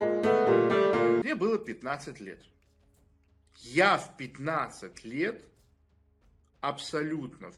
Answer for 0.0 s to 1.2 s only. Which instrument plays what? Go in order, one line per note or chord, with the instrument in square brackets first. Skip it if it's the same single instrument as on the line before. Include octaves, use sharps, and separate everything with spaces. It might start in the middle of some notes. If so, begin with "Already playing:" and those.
[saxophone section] A#2 [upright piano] G#3
[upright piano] A3 [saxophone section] B3
[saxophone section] A#2 [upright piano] G3
[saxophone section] G3 [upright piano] A3
[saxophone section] A#2 [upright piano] A#3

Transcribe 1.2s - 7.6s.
мне было 15 лет. Я в 15 лет абсолютно